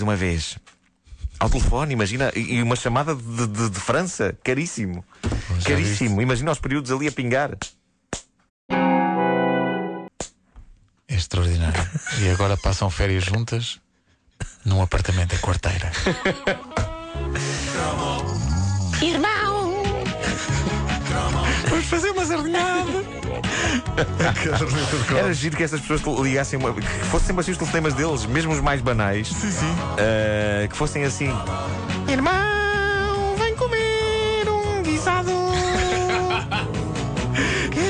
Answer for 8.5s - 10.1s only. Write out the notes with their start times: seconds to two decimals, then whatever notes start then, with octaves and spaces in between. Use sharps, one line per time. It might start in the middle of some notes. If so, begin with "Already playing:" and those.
8.70 E3 F#3 C4 G#4 A#5
9.15 C3 B4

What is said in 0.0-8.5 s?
uma vez. Ao telefone, imagina, e uma chamada de, de- de França, caríssimo. já caríssimo. Imagina os períodos ali a pingar.